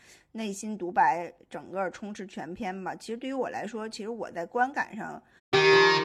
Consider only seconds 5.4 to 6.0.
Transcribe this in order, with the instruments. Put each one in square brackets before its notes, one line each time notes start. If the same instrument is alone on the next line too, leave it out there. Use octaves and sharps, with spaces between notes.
[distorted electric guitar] D#3 [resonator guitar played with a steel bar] G4
[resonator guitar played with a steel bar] F3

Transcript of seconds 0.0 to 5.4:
内心独白，整个充斥全片吧。其实对于我来说，其实我在观感上